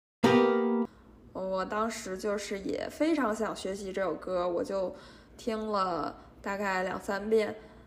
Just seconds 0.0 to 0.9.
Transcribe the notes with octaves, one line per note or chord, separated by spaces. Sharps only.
A#3 B3 G4 A#4